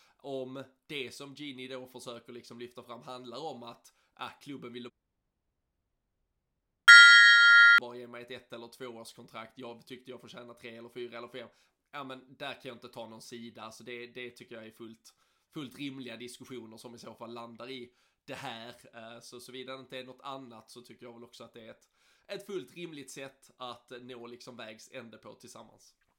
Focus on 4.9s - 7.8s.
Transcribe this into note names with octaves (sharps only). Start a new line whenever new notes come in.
F6 G#6 A#6 B6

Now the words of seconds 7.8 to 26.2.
bara ge mig ett ett eller tvåårskontrakt, jag tyckte jag förtjänar tre eller fyra eller fem. Ja men där kan jag inte ta någon sida, så det, det tycker jag är fullt, fullt rimliga diskussioner som i så fall landar i det här. Eh, så såvida det inte är något annat så tycker jag väl också att det är ett, ett fullt rimligt sätt att nå liksom vägs ände på tillsammans.